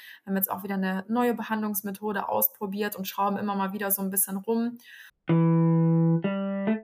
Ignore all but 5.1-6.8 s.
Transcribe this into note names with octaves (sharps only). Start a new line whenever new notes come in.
E3
G3
A3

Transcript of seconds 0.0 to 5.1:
Wir haben jetzt auch wieder eine neue Behandlungsmethode ausprobiert und schrauben immer mal wieder so ein bisschen rum.